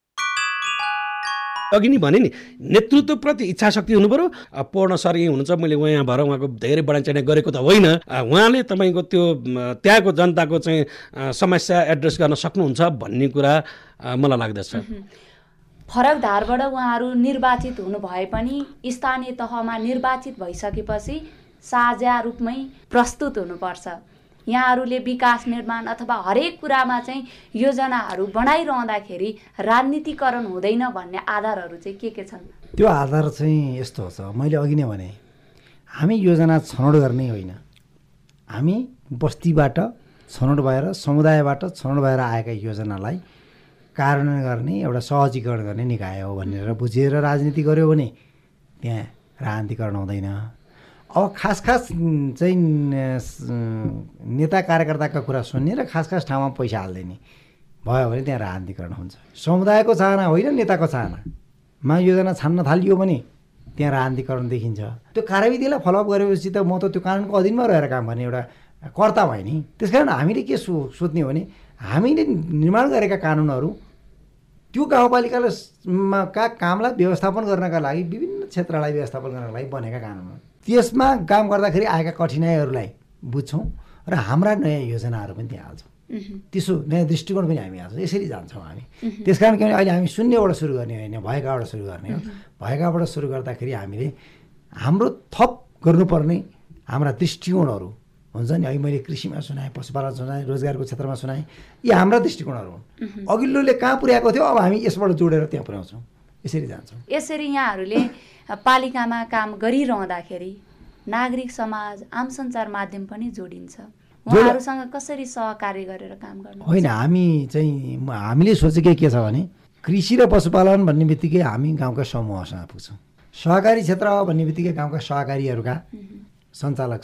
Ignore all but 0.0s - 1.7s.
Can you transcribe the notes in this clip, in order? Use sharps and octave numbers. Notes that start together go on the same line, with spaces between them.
C#6 D6 F#6 B6 D7
D#6 G#6 E7 F#7
D6 D#7 F7
G#5 F#6
C#6 G#6 A#6
B5